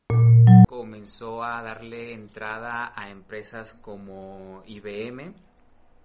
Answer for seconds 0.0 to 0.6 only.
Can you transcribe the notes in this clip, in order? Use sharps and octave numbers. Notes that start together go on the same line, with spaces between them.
A#2
F#3